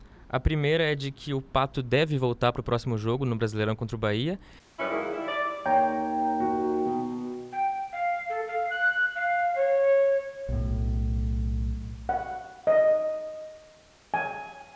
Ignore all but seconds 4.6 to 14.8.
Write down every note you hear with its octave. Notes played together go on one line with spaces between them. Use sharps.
F#2 G3 C#4 E4 B4 E5
D#3 G#3 A#3 E4
G3 E4
D5
D#2 C#5 G5 A#5
F#4
B2
G5
F5
A4
F5
F#6
F5
C#5
B1 A2
F#5
D#5
G#5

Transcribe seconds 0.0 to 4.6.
A primeira é de que o Pato deve voltar para o próximo jogo no Brasileirão contra o Bahia.